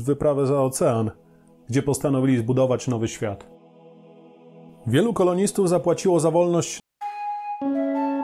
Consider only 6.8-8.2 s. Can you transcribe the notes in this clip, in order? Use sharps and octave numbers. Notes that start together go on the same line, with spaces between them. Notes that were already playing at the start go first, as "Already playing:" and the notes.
G#5
C#4
E5
A5